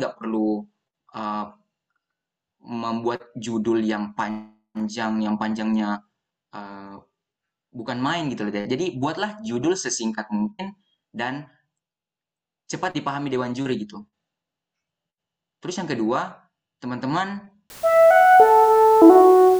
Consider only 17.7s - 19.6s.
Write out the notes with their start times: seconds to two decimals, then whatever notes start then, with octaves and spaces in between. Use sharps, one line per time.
17.83 E5
18.11 F#5
18.40 A4
18.68 A4
19.02 E4
19.10 F#4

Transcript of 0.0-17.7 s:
nggak perlu uh, membuat judul yang panjang, yang panjangnya uh, bukan main gitu loh. Jadi buatlah judul sesingkat mungkin dan cepat dipahami dewan juri gitu. Terus yang kedua, teman-teman